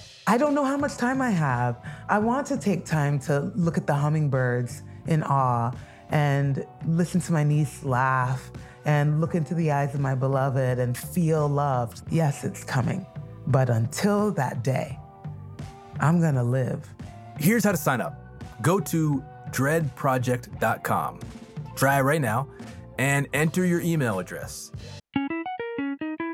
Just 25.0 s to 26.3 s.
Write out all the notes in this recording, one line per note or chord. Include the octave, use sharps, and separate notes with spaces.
C#4
E4
F#5
A#4
C#4
D#4
E4